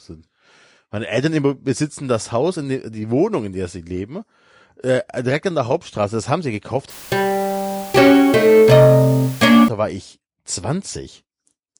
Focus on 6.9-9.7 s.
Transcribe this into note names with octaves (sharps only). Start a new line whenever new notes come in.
G3
C#4 F#4 G4
A3 D#4
C3 D5 D#5
A#3 C#4 D4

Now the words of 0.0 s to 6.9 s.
sind. Meine Eltern besitzen das Haus, in die, die Wohnung, in der sie leben, äh, direkt an der Hauptstraße. Das haben sie gekauft,